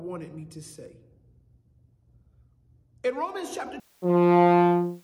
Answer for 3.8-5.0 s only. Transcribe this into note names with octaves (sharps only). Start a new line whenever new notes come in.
F3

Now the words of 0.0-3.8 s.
wanted me to say. In Romans chapter